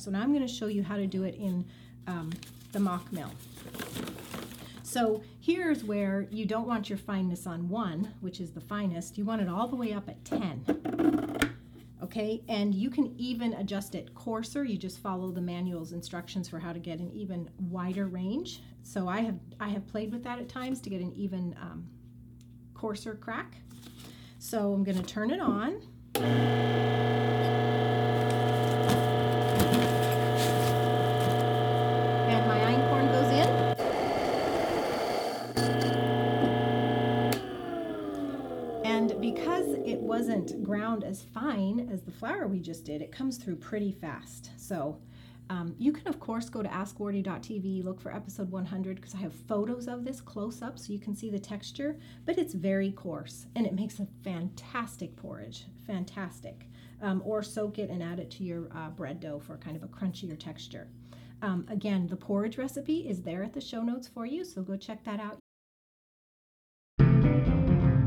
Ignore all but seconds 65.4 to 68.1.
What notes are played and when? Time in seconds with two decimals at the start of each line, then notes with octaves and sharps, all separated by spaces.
66.99 C3 E3 A3
67.21 G1 C3 B3 D4
67.45 G1 E2 A#2 C4
67.67 C#2 F#2 D3 F3
67.80 C#2 A2 C3